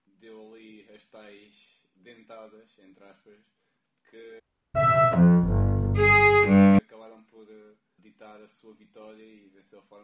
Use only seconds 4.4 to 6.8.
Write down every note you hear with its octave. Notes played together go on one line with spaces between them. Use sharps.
E5
F2
G1
G#4
G2